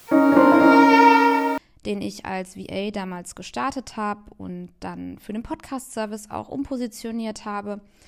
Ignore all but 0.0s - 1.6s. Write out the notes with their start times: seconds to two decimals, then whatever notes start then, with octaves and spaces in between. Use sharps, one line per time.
0.11 C#4 D#4 A#4
0.32 C#4
0.36 C4 D4
0.52 E4
0.60 C#4 D#4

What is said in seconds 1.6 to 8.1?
den ich als VA damals gestartet habe und dann für den Podcast-Service auch umpositioniert habe.